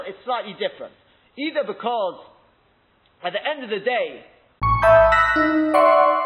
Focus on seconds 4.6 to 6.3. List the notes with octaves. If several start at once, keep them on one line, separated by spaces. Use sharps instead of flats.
A1 C#6
E5 A5 B5 D#6 G6
E6 F#6 A#6 B6
D#4
D5 E5 F#5 C6 C#6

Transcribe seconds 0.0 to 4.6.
it's slightly different. Either because, at the end of the day,